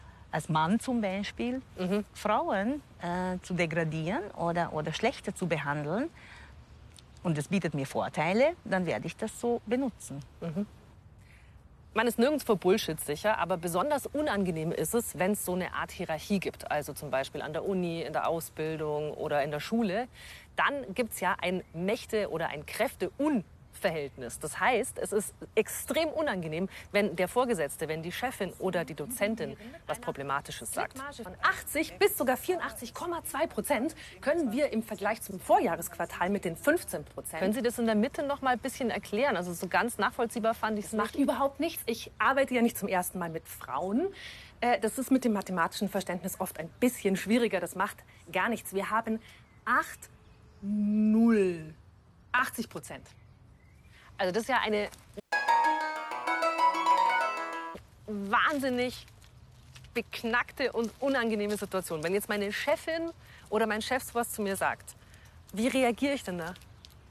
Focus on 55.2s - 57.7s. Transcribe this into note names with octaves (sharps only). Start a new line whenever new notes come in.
B2 G#5
B2 A#5
D#4 G#5
D#4
A#3
B2
E4 F#5
E4 E5
F#3 B5
E4 C#6
B5
F#3
A#5
B3 F#5
G#3 E5
E3
E3